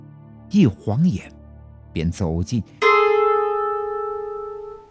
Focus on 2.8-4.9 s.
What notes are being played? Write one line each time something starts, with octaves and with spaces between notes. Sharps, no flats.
G#4 A4 C6